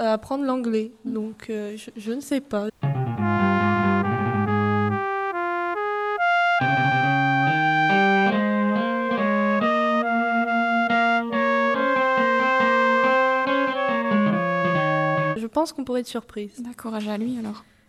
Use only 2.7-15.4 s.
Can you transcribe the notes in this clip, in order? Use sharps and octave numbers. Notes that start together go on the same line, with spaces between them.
C#3
C3
A#2
G#2 F4
G2
G#2
G#2
G2
G#2 G4
A#2
G#2
A#2
G#2
G#2 G#4
G4
F4
G#4
F5
C3 G5
C#3
C3
C#3
C3
C#3
D#3
G3
A#3
G#3 C5
A#3
A#3
G#3 C#5
A#3 D#5
F5
F5
A#3 F5
A#3 C#5
C#4 C5
C4
A#3
C4
A#3
C4
C#4 C5
C4
C#5
A#3
C#5
G#3
D#3
F3 C#5
F3
D#3
D#3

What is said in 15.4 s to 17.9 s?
Je pense qu'on pourrait être surprise. Courage à lui alors.